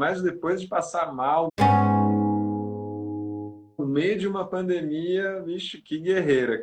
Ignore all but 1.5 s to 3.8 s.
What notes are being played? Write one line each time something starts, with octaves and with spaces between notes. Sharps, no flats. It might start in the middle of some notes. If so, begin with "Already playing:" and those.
G#2 B3 C#4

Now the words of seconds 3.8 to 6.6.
no meio de uma pandemia. Vixe, que guerreira